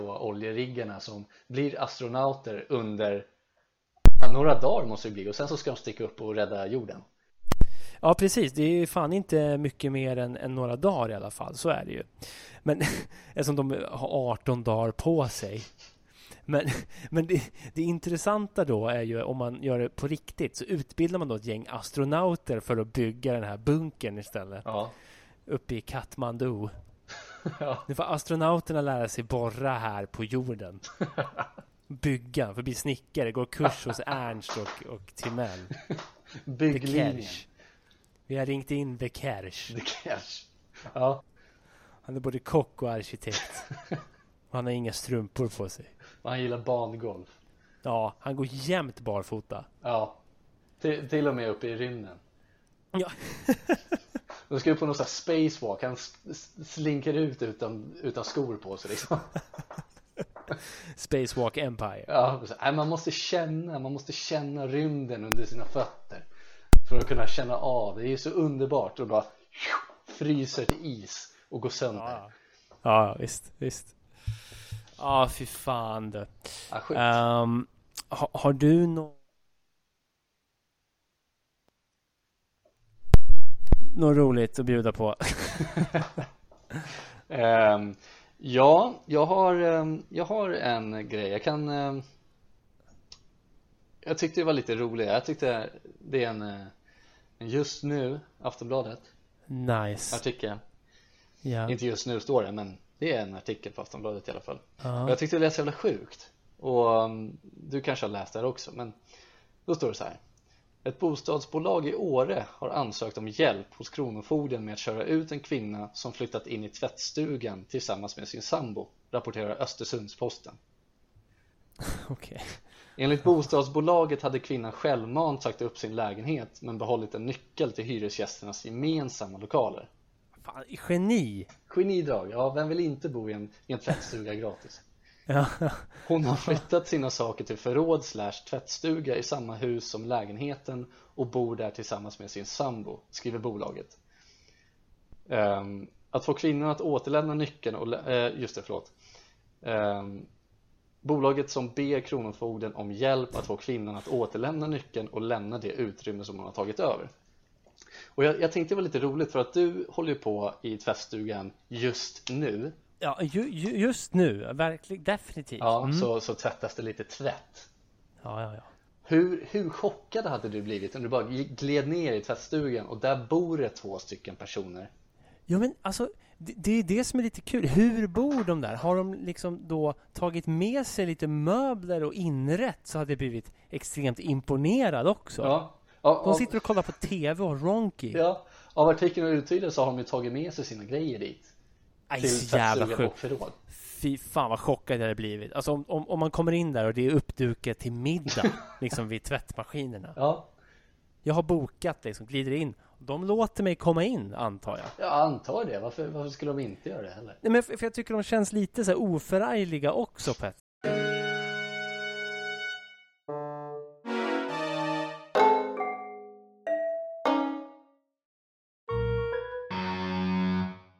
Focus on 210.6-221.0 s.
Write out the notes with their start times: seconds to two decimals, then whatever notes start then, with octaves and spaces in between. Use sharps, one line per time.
210.84 D3 G#3 F#5
213.28 D3
214.04 A#3 C#4 E4 F#4 A#4 B4
214.47 D#3 D5 D#5 A5
215.35 G#3 C4 A4 B4 C5 D#5
215.77 G#4 F#5
216.67 E5
217.25 C#4 D#4 D6
218.89 B1 A#2 A#4 C#6
219.32 B4 G#6
219.71 F#2 F#3